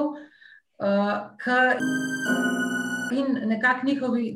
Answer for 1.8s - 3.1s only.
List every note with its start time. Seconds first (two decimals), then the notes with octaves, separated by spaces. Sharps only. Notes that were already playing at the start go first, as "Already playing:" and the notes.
Already playing: F2 C3 D#3 G#3 G6
2.25 B1 B2 G#3 C4 F4 F#6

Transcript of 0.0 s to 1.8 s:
uh,